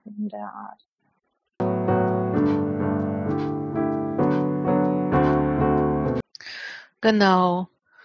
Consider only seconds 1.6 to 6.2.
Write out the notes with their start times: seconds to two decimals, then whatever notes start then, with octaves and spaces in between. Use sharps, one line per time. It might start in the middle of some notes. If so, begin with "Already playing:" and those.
Already playing: A2 F#3 B3 F#4
1.88 A2 F#3 B3 F#4
2.34 G2 D3 A3 D4
2.80 G2 D3 A3 D4
3.26 D3 A3 E4 G4
3.73 D3 A3 E4 G4
4.18 D3 F#3 B3 F#4
4.65 D3 F#3 B3 F#4
5.12 D2 D3 A3 C4 F#4
5.58 D2 D3 A3 C4 F#4
6.04 B2 A3 C4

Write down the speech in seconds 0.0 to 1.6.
In der Art.